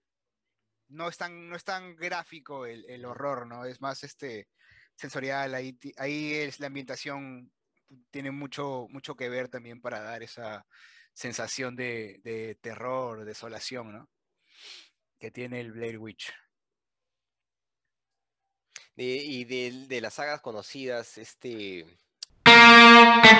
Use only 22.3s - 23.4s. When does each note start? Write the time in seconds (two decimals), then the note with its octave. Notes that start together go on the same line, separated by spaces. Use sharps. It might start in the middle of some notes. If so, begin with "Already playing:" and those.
22.47 A#3
23.25 A3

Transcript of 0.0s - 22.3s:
No es tan, no es tan gráfico el, horror, ¿no? Es más este sensorial. Ahí, ahí es la ambientación tiene mucho, mucho que ver también para dar esa sensación de, de terror, desolación, ¿no? Que tiene el Blair Witch. y de, las sagas conocidas, este,